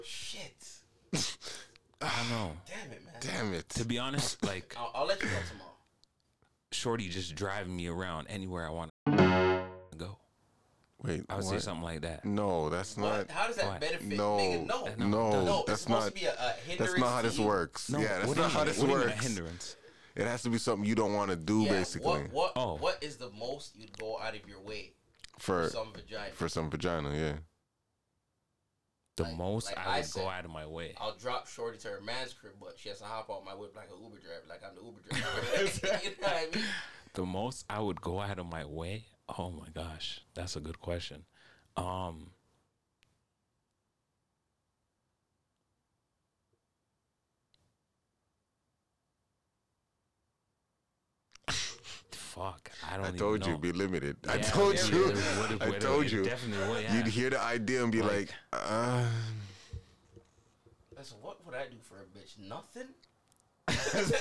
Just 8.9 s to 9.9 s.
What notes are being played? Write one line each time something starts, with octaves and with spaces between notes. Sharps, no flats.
D3
G#2
F#2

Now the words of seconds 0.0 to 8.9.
shit. I don't know. Damn it, man. Damn it. To be honest, like I'll, I'll let you know tomorrow. Shorty just driving me around anywhere I want